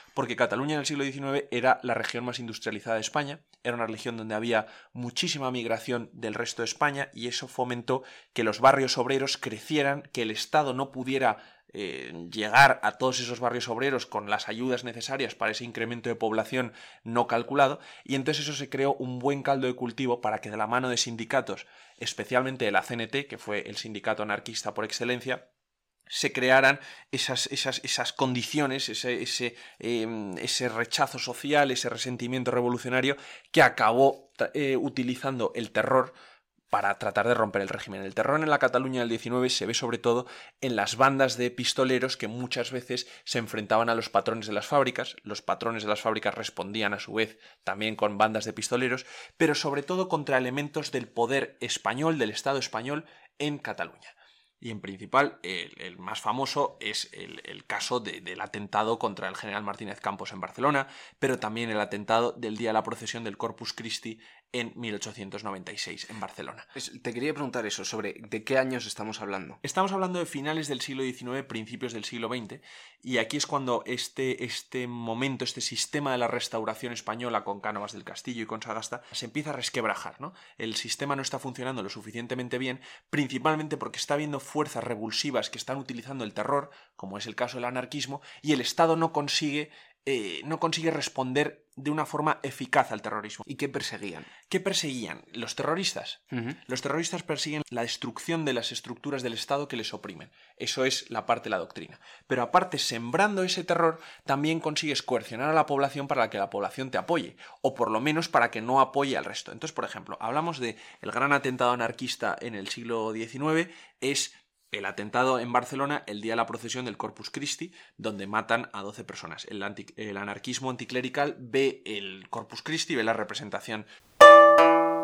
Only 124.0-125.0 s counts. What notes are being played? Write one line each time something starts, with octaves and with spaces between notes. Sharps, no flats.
E3 D5
E3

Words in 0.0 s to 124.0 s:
porque Cataluña en el siglo XIX era la región más industrializada de España, era una región donde había muchísima migración del resto de España y eso fomentó que los barrios obreros crecieran, que el Estado no pudiera eh, llegar a todos esos barrios obreros con las ayudas necesarias para ese incremento de población no calculado y entonces eso se creó un buen caldo de cultivo para que de la mano de sindicatos, especialmente de la CNT, que fue el sindicato anarquista por excelencia, se crearan esas, esas, esas condiciones, ese, ese, em, ese, rechazo social, ese resentimiento revolucionario que acabó eh, utilizando el terror para tratar de romper el régimen. El terror en la Cataluña del 19 se ve sobre todo en las bandas de pistoleros que muchas veces se enfrentaban a los patrones de las fábricas, los patrones de las fábricas respondían a su vez también con bandas de pistoleros, pero sobre todo contra elementos del poder español, del Estado español en Cataluña. Y en principal, el, más famoso es el, caso del atentado contra el general Martínez Campos en Barcelona, pero también el atentado del día de la procesión del Corpus Christi en 1896 en Barcelona. te quería preguntar eso, sobre de qué años estamos hablando. Estamos hablando de finales del siglo XIX, principios del siglo XX, y aquí es cuando este, este momento, este sistema de la restauración española con Cánovas del Castillo y con Sagasta se empieza a resquebrajar, ¿no? El sistema no está funcionando lo suficientemente bien, principalmente porque está habiendo fuerzas revulsivas que están utilizando el terror, como es el caso del anarquismo, y el Estado no consigue eh, no consigue responder de una forma eficaz al terrorismo. ¿Y qué perseguían? ¿Qué perseguían? Los terroristas. Los terroristas persiguen la destrucción de las estructuras del Estado que les oprimen. Eso es la parte de la doctrina. Pero aparte, sembrando ese terror, también consigues coercionar a la población para que la población te apoye, o por lo menos para que no apoye al resto. Entonces, por ejemplo, hablamos de el gran atentado anarquista en el siglo XIX, es el atentado en Barcelona el día de la procesión del Corpus Christi, donde matan a 12 personas. El, anarquismo anticlerical ve el Corpus Christi, ve la representación